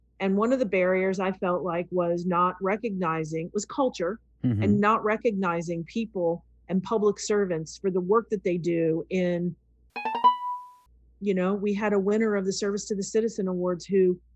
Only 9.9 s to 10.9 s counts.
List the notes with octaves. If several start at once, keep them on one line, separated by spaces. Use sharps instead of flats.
G#5
A5
A#5
B5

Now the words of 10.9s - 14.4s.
you know, we had a winner of the Service to the Citizen Awards who